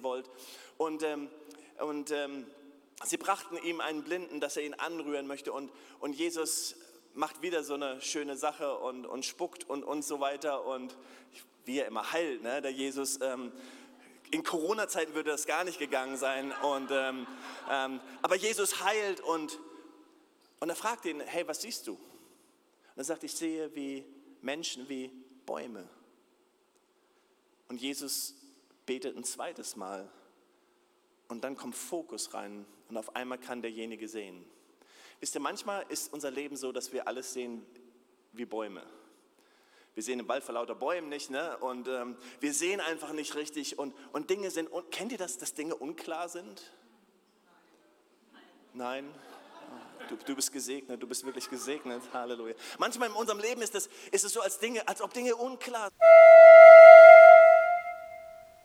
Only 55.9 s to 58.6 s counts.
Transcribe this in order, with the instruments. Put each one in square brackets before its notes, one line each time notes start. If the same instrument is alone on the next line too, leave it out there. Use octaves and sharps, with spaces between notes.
[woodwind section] E5 F5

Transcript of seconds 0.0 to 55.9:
wollt. Und, ähm, und ähm, sie brachten ihm einen Blinden, dass er ihn anrühren möchte. Und, und Jesus macht wieder so eine schöne Sache und, und spuckt und, und so weiter. Und wie er immer heilt, ne? der Jesus. Ähm, in Corona-Zeiten würde das gar nicht gegangen sein. Und, ähm, ähm, aber Jesus heilt und, und er fragt ihn, hey, was siehst du? Und er sagt, ich sehe wie Menschen wie Bäume. Und Jesus betet ein zweites Mal. Und dann kommt Fokus rein und auf einmal kann derjenige sehen. Wisst ihr, manchmal ist unser Leben so, dass wir alles sehen wie Bäume. Wir sehen den Wald vor lauter Bäumen nicht, ne? Und ähm, wir sehen einfach nicht richtig. Und, und Dinge sind, und, kennt ihr das, dass Dinge unklar sind? Nein? Du, du, bist gesegnet, du bist wirklich gesegnet. Halleluja. Manchmal in unserem Leben ist, das, ist es so, als, Dinge, als ob Dinge unklar